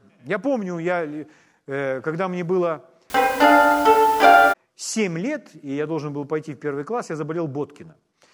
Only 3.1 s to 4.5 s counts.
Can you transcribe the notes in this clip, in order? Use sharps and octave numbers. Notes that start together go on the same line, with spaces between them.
C4 B4
D4 G#4 F5
A4
E4 G4 D5 F5